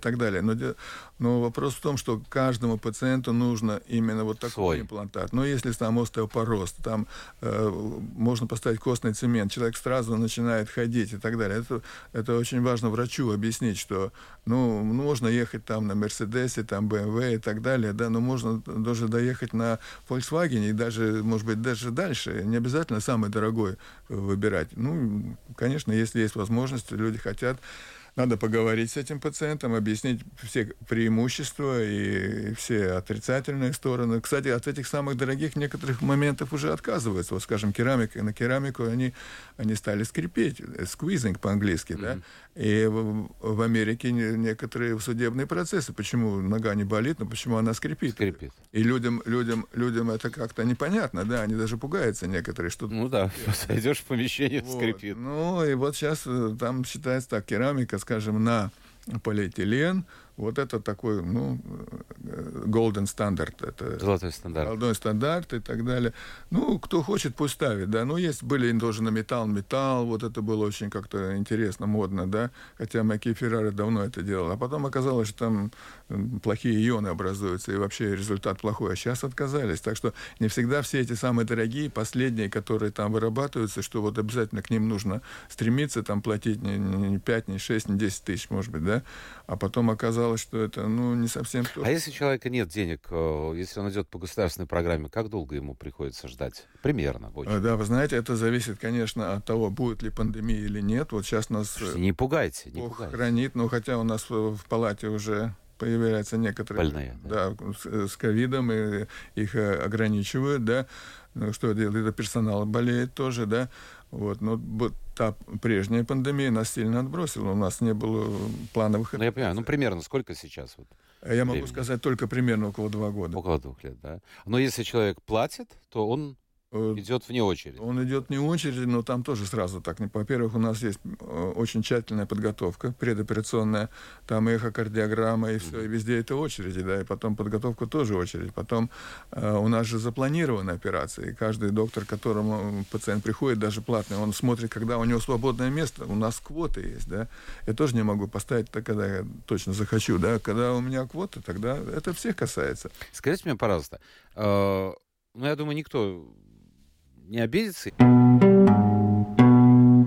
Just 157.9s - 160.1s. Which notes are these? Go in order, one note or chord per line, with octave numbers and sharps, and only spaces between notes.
B2
G3
G#2
B2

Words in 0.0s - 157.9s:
и так далее. Но, но вопрос в том, что каждому пациенту нужно именно вот такой Свой. имплантат. Но если там остеопороз, там э, можно поставить костный цемент, человек сразу начинает ходить и так далее. Это, это очень важно врачу объяснить, что, ну, можно ехать там на Мерседесе, там BMW и так далее, да, но можно даже доехать на Volkswagen Volkswagen, и даже, может быть, даже дальше, не обязательно самый дорогой выбирать. Ну, конечно, если есть возможность, люди хотят надо поговорить с этим пациентом, объяснить все преимущества и все отрицательные стороны. Кстати, от этих самых дорогих некоторых моментов уже отказываются. Вот, скажем, керамика на керамику они, они стали скрипеть, сквизинг по-английски, mm-hmm. да. И в, в Америке некоторые судебные процессы, почему нога не болит, но почему она скрипит. Скрипит. И людям, людям, людям это как-то непонятно, да, они даже пугаются некоторые, что... Ну да, зайдешь в помещение, вот. скрипит. Ну, и вот сейчас э, там считается так, керамика, скажем, на полиэтилен, вот это такой, ну, golden стандарт. Это Золотой стандарт. Золотой стандарт и так далее. Ну, кто хочет, пусть ставит, да. Ну, есть, были тоже на металл, металл, вот это было очень как-то интересно, модно, да. Хотя Маки Феррари давно это делал. А потом оказалось, что там плохие ионы образуются, и вообще результат плохой. А сейчас отказались. Так что не всегда все эти самые дорогие, последние, которые там вырабатываются, что вот обязательно к ним нужно стремиться, там платить не, не 5, не 6, не 10 тысяч, может быть, да. А потом оказалось, оказалось, что это ну, не совсем то. А если у человека нет денег, э, если он идет по государственной программе, как долго ему приходится ждать? Примерно. Очень. Да, вы знаете, это зависит, конечно, от того, будет ли пандемия или нет. Вот сейчас нас... Слушайте, не пугайте, не пугайте. хранит, но хотя у нас в палате уже появляются некоторые... Больные. Да, да с ковидом, и их э, ограничивают, да. Ну, что делает? Это персонал болеет тоже, да. Вот, но та прежняя пандемия нас сильно отбросила. У нас не было плановых... Ну, я понимаю. Ну, примерно сколько сейчас? Вот, я времени? могу сказать только примерно около два года. Около двух лет, да. Но если человек платит, то он идет вне очереди. Он идет вне очереди, но там тоже сразу так. Во-первых, у нас есть э, очень тщательная подготовка предоперационная, там эхокардиограмма и все, и везде это очереди, да, и потом подготовка тоже очередь. Потом э, у нас же запланированы операции, и каждый доктор, к которому пациент приходит, даже платный, он смотрит, когда у него свободное место, у нас квоты есть, да. Я тоже не могу поставить, так, когда я точно захочу, да. Когда у меня квоты, тогда это всех касается. Скажите мне, пожалуйста, э, ну, я думаю, никто не обидится,